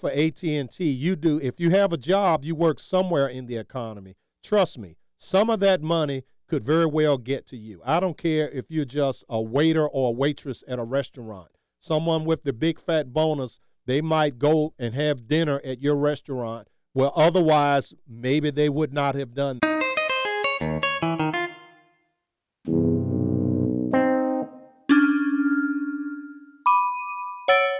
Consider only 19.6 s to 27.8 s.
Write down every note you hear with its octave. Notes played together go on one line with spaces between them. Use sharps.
D#4
C5
D#5
C5
G#4
C#5
D#2
C#5
E3
D#3
F4
E2 G2 C3
B1
C4 D#4
C#4 D4 F6
B5 D6 D#7
C#5 F#5 E6 A6 D7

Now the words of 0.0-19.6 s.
for AT&T, you do if you have a job, you work somewhere in the economy. Trust me, some of that money could very well get to you. I don't care if you're just a waiter or a waitress at a restaurant. Someone with the big fat bonus, they might go and have dinner at your restaurant well, otherwise, maybe they would not have done